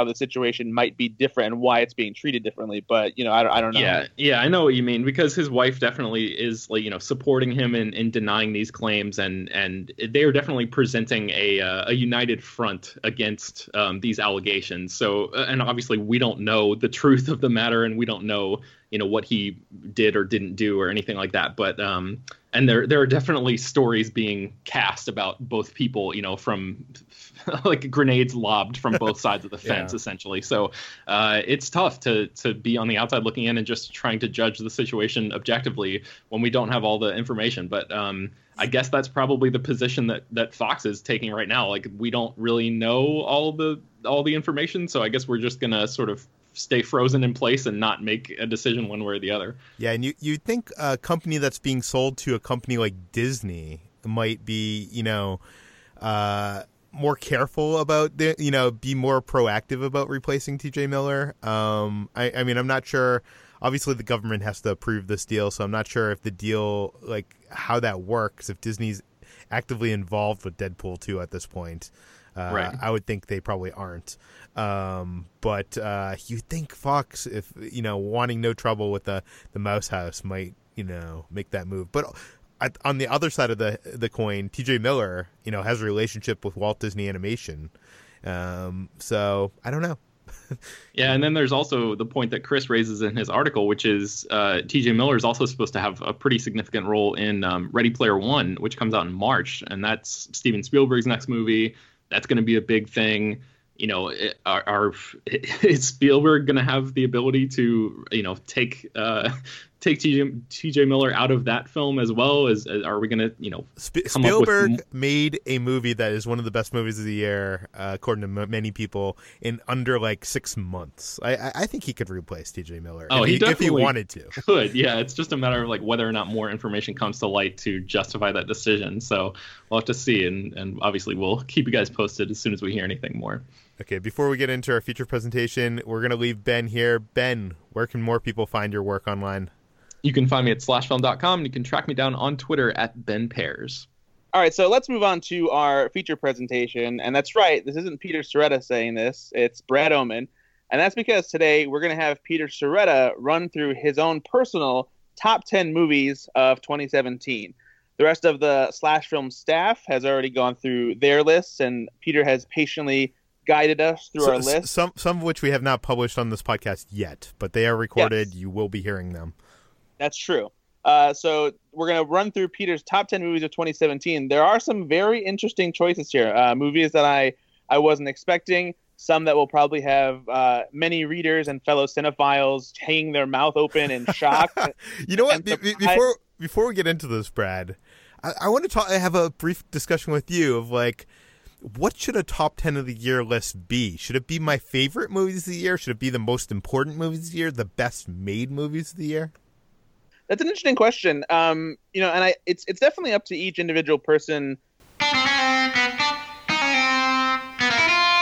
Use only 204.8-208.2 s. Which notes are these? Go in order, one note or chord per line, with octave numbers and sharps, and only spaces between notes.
D4
C4
C#4
C4
B3
D4
D#4
C#4
C4
B3
A#3
E4
F4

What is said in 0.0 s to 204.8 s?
the situation might be different and why it's being treated differently. But you know I, I don't know. Yeah. Yeah i know what you mean because his wife definitely is like you know supporting him in, in denying these claims and and they are definitely presenting a uh, a united front against um, these allegations. So uh, and obviously we don't know the truth of the matter and we don't know you know what he did or didn't do or anything like that. But um, and there there are definitely stories being cast about both people, you know, from like grenades lobbed from both sides of the fence, yeah. essentially. So uh, it's tough to to be on the outside looking in and just trying to judge the situation objectively when we don't have all the information. But um, I guess that's probably the position that that Fox is taking right now. Like we don't really know all the all the information, so I guess we're just gonna sort of stay frozen in place and not make a decision one way or the other. Yeah, and you you think a company that's being sold to a company like Disney might be, you know, uh, more careful about the, you know, be more proactive about replacing TJ Miller. Um, I, I mean, I'm not sure. Obviously, the government has to approve this deal, so I'm not sure if the deal, like how that works, if Disney's actively involved with Deadpool 2 at this point. Uh, right. I would think they probably aren't. Um, but uh, you think Fox, if you know, wanting no trouble with the the Mouse House, might you know make that move. But at, on the other side of the the coin, T.J. Miller, you know, has a relationship with Walt Disney Animation. Um, so I don't know. yeah, and then there's also the point that Chris raises in his article, which is uh, T.J. Miller is also supposed to have a pretty significant role in um, Ready Player One, which comes out in March, and that's Steven Spielberg's next movie. That's going to be a big thing. You know, are, are is Spielberg going to have the ability to, you know, take uh, take TJ, TJ Miller out of that film as well? As, as are we going to, you know, Sp- Spielberg with... made a movie that is one of the best movies of the year, uh, according to m- many people, in under like six months. I, I think he could replace TJ Miller. Oh, if he, he if he wanted to. Could yeah. It's just a matter of like whether or not more information comes to light to justify that decision. So we'll have to see, and and obviously we'll keep you guys posted as soon as we hear anything more. Okay, before we get into our feature presentation, we're going to leave Ben here. Ben, where can more people find your work online? You can find me at slashfilm.com and you can track me down on Twitter at Ben Pears. All right, so let's move on to our feature presentation. And that's right, this isn't Peter Sciretta saying this, it's Brad Oman. And that's because today we're going to have Peter Sciretta run through his own personal top 10 movies of 2017. The rest of the Slash Film staff has already gone through their lists, and Peter has patiently guided us through so, our list. Some some of which we have not published on this podcast yet, but they are recorded. Yes. You will be hearing them. That's true. Uh, so we're going to run through Peter's top 10 movies of 2017. There are some very interesting choices here. Uh, movies that I, I wasn't expecting. Some that will probably have uh, many readers and fellow cinephiles hanging their mouth open in shock. you know what? Be- before before we get into this, Brad, I, I want to talk. I have a brief discussion with you of like what should a top 10 of the year list be? Should it be my favorite movies of the year? Should it be the most important movies of the year? The best made movies of the year? That's an interesting question. Um, you know, and I it's it's definitely up to each individual person